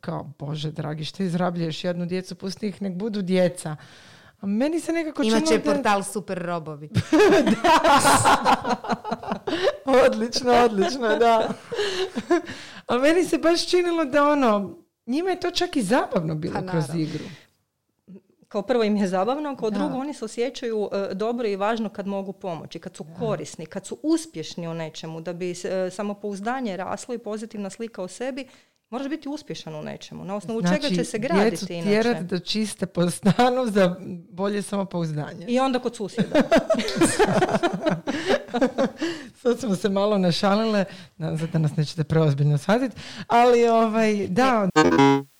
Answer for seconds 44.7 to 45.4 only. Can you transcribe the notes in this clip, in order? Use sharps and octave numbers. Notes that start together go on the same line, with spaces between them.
D#3
F2
E2
C#3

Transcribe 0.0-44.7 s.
kao, bože dragi, što izrabljuješ jednu djecu, pusti ih, nek budu djeca. A meni se nekako Imaće portal Super Robovi. odlično, odlično, da. A meni se baš činilo da ono, njima je to čak i zabavno bilo pa, kroz igru kao prvo im je zabavno, kao drugo oni se osjećaju e, dobro i važno kad mogu pomoći, kad su korisni, kad su uspješni u nečemu, da bi e, samopouzdanje raslo i pozitivna slika o sebi, moraš biti uspješan u nečemu. Na osnovu znači, čega će se graditi djecu tjerati da čiste po stanu za bolje samopouzdanje. I onda kod susjeda. Sad smo se malo našalile, da nas nećete preozbiljno shvatiti, ali ovaj, da,